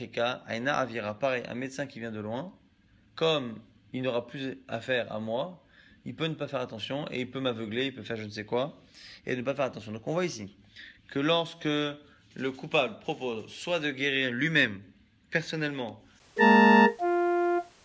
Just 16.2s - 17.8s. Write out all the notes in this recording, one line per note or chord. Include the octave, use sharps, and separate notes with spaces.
G#3 A#3 A5 A#5
F4